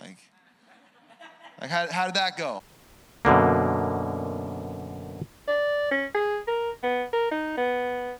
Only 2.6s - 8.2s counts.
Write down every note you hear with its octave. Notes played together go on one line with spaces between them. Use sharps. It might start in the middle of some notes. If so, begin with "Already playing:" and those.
F#2 B2 D3 A#3
D5
C#4
G#4
A#4
B3
A#4
D#4
B3